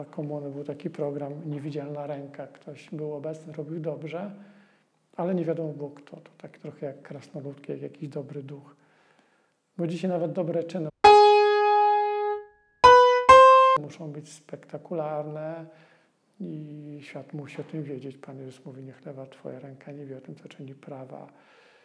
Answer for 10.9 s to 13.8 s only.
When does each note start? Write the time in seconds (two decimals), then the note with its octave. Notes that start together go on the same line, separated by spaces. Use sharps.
11.04 G#4 G#5
12.84 B4 B5
13.29 C5 C6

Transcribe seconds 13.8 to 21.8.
muszą być spektakularne i świat musi o tym wiedzieć. Pan Jezus mówi, niech lewa twoja ręka nie wie o tym, co czyni prawa.